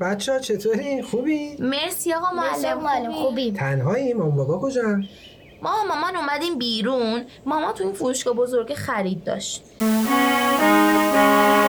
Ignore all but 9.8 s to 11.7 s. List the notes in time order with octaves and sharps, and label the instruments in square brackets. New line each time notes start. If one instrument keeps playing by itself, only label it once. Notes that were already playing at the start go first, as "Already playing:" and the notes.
Already playing: [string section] A3
[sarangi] B3 [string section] C#4
[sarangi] G#3 [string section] D#4
[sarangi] G#3 [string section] C#4